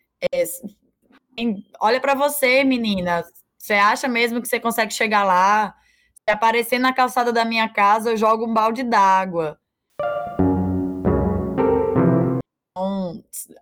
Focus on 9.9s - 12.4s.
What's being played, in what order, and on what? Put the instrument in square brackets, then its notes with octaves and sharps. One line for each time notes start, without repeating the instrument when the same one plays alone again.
[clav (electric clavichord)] D5 F5
F#2
C#2 F#2 C#3
C4 G4 A4 A#4
C3 E3 F3